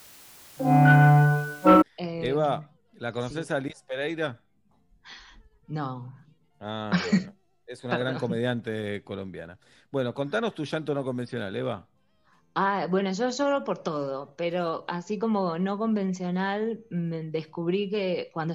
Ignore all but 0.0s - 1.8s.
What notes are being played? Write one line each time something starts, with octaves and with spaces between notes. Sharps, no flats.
D3 C4
F#6
F#3 D#4 C5 E6